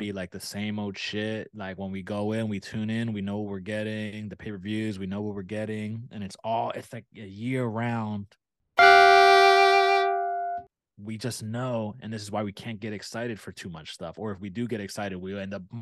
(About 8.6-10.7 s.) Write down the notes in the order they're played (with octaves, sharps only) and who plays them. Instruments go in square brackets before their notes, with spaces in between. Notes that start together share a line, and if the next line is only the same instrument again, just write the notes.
[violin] G4 [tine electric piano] F5 F#6